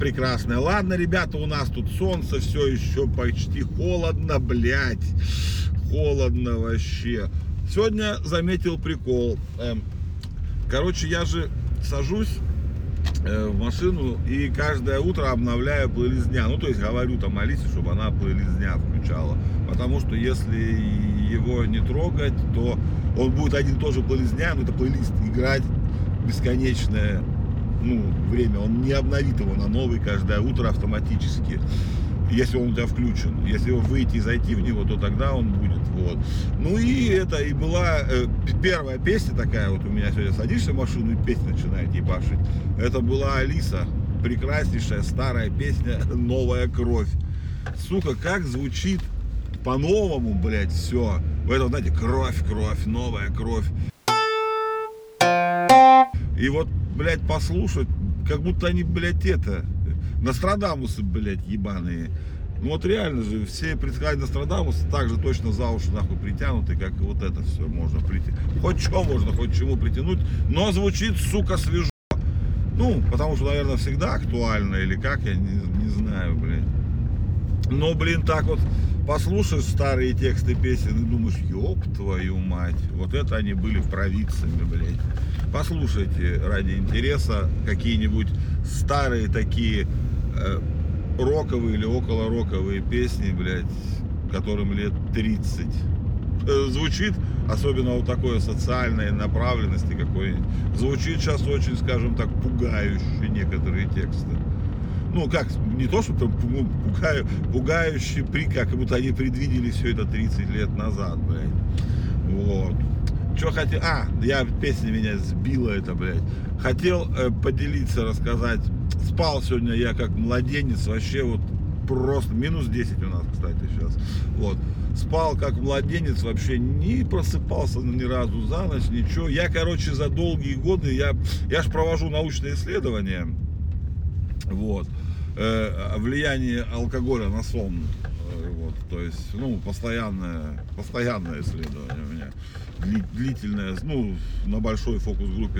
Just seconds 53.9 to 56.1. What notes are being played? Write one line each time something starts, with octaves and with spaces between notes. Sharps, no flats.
A4
F3
C4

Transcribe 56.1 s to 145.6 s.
И вот, блядь, послушать, как будто они, блядь, это, Нострадамусы, блядь, ебаные. Ну вот реально же, все предсказания Нострадамуса так же точно за уши нахуй притянуты, как и вот это все можно прийти. Хоть что можно, хоть чему притянуть, но звучит, сука, свежо. Ну, потому что, наверное, всегда актуально, или как, я не, не знаю, блин. Но, блин, так вот послушаешь старые тексты песен и думаешь, ёб твою мать, вот это они были провидцами, блядь. Послушайте ради интереса какие-нибудь старые такие э, роковые или около роковые песни, блядь, которым лет 30. Э, звучит, особенно вот такой социальной направленности какой-нибудь, звучит сейчас очень, скажем так, пугающе некоторые тексты. Ну, как, не то, что там пугаю, пугающие, при, как будто они предвидели все это 30 лет назад, блядь. Вот. Что хотел, а, я, песня меня сбила это, блядь. Хотел э, поделиться, рассказать спал сегодня я как младенец, вообще вот просто минус 10 у нас, кстати, сейчас. Вот. Спал как младенец, вообще не просыпался ни разу за ночь, ничего. Я, короче, за долгие годы, я, я же провожу научные исследования, вот, э, влияние алкоголя на сон, э, вот, то есть, ну, постоянное, постоянное исследование у меня, длительное, ну, на большой фокус-группе